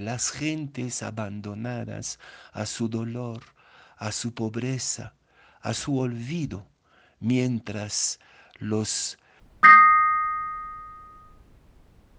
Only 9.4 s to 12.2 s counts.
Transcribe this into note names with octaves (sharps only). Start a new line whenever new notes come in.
D#6 G6 A#6 C7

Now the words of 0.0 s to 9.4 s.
las gentes abandonadas a su dolor, a su pobreza, a su olvido, mientras los